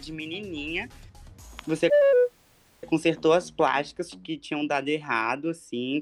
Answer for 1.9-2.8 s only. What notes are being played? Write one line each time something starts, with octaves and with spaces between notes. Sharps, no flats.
D5
C#5
B4